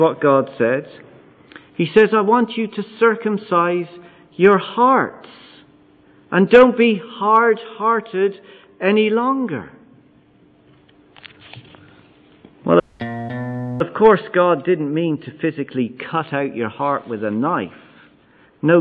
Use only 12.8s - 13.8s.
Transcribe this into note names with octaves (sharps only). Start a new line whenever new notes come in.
A#2
B2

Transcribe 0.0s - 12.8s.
what God said. He says, I want you to circumcise your hearts and don't be hard hearted any longer. Well,